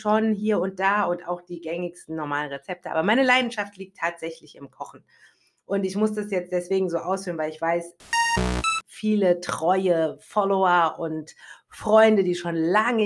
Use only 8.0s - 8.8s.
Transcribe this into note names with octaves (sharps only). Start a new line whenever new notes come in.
A#5
B1
E6